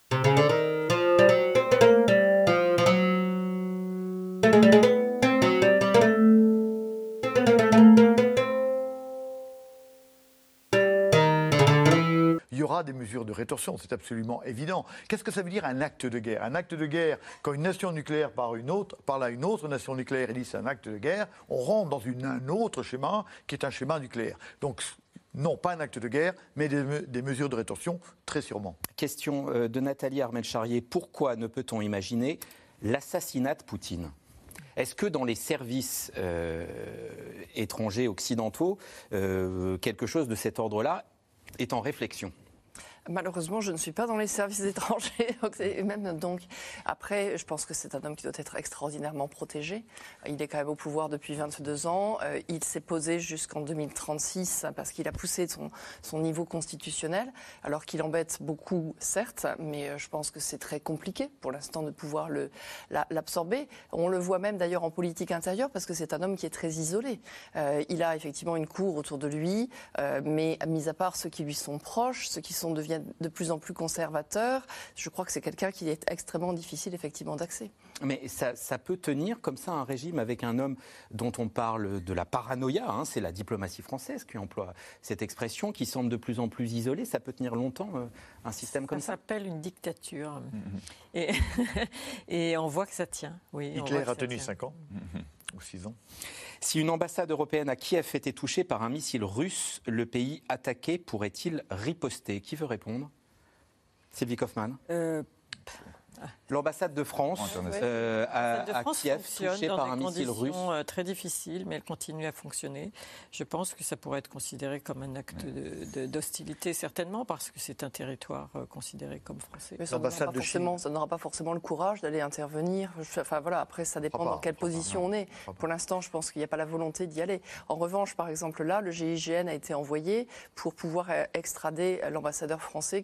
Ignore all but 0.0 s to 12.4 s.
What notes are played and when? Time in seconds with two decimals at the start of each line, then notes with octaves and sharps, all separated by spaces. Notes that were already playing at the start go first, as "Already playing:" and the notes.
0.11 C3
0.24 C#3
0.37 D3
0.49 D#3
0.90 F3
1.19 G3
1.29 F#3
1.55 C4
1.72 B3
1.81 A#3
2.08 G3
2.47 F3
2.78 F3
2.86 F#3
4.43 A3
4.53 G#3
4.63 G3
4.72 G#3
4.83 B3
5.22 C4
5.42 F#3
5.62 G3
5.81 G3
5.94 A#3
6.01 A3
7.23 C4
7.36 B3
7.47 A#3
7.59 A3
7.72 A3
7.77 A#3
7.97 A#3
8.18 B3
8.37 C4
10.73 G3
11.13 D#3
11.52 D3
11.59 C#3
11.67 D3
11.86 D#3
11.91 E3